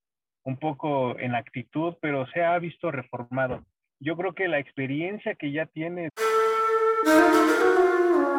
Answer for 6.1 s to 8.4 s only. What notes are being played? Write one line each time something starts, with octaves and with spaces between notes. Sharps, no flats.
A4
D#4
F4
A4
A#4
F#4
F4
C#4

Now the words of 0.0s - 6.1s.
un poco en actitud, pero se ha visto reformado. Yo creo que la experiencia que ya tiene